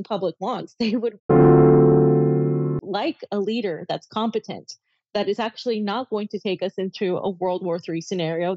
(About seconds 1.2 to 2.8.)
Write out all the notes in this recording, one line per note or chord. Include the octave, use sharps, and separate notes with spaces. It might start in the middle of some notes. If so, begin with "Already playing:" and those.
D3 F#3 A3 C4 F4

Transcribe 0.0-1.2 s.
public wants. They would